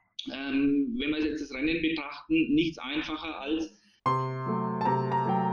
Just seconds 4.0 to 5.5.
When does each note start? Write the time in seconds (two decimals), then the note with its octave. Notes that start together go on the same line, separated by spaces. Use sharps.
4.06 C3 C6
4.46 F#3 A3
4.81 A5
4.85 C3 A#5
5.12 A#5
5.25 F#3 A3 G5